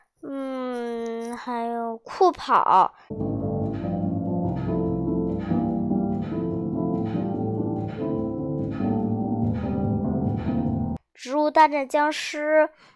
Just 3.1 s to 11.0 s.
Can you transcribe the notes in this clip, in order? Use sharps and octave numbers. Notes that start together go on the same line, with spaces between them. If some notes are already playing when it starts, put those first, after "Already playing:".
Already playing: A1 G2 D3 A3
A1
G2 D3 A3
A1
G2 F3
A1
G2 F3
C2
C3 F3 A3 E4
C2
C3 F3 A3 E4
G2
E3 G3 A#3
G2
E3 G3 A#3
D2
C3 F3 A3 E4
D2
C3 F3 A3 E4
A2
E3 G3 D4 F4
A2
E3 G3 D4 F4
D2
D3 A3 C4 E4
D2
D3 A3 C4 E4
A1
A2 G3 A#3 D4
A1
A2 G3 A#3 D4
E1
D2 C3 G3
E1
D2 C3 G3
E1
D2 C3 E3 A#3
E1